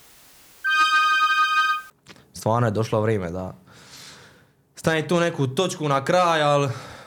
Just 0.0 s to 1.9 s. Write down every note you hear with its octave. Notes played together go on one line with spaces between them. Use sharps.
D#6 G6